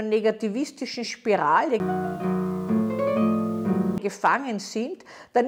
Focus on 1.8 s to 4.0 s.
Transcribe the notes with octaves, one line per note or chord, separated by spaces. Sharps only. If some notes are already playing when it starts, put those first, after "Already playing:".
Already playing: F#2 D#3 F#3
F#5
F5
F#2 D#3 F#3 D#5
A2 F3
C5
C#5
D5
A2 F3 D#5
G2 D#3 F#3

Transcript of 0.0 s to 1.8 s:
negativistischen Spirale